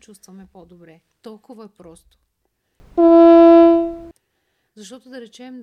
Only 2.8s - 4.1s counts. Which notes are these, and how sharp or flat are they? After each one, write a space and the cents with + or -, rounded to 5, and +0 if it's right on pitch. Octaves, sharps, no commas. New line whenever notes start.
E4 +30